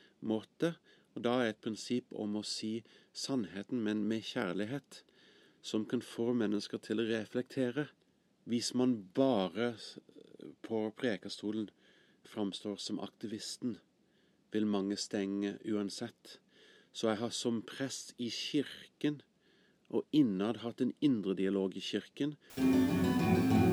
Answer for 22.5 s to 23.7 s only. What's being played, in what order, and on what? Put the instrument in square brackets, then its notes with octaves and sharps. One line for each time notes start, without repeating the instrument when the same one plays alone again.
[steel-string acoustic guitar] C3 F#3 C4
D4
C3 F#3 D4
B3
A2 F#3 B3
C4
A2 F#3 F#4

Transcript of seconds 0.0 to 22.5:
måte. Og da er et prinsipp om å si sannheten, men med kjærlighet, som kan få mennesker til å reflektere. Hvis man bare på prekestolen framstår som aktivisten, vil mange stenge uansett. Så jeg har som prest i kirken og innad hatt en indre dialog i kirken